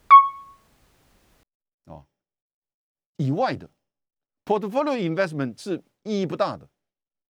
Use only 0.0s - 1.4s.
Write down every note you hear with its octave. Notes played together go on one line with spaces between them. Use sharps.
C#6